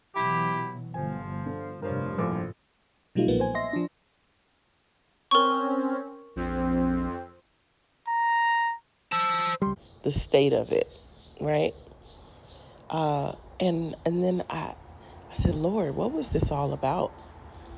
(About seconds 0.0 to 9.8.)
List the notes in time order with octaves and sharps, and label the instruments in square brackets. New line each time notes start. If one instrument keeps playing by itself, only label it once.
[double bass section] B2 E3 F#3 [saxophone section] E4 G4
[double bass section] G1 [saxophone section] F3 [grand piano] G#5
[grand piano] D3
[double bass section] F1 G2 [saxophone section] F3 [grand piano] A#4 C#5
[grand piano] A#1 A2 D6
[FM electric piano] B2 F#3 G3 A3 D#4 F4
B1 A#2 F3 A#3 B3
C5 G#5
D#5 E5 C6 A#6
F3 D4
[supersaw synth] C4 C#4 [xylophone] A#4 C#6
[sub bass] A#1 [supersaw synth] F2 C4
[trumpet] A#5
[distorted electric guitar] C5 A5 [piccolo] E6
[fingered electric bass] C#2 G3 [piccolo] C6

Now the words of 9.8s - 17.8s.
the state of it, right? Uh, and and then I I said, Lord, what was this all about?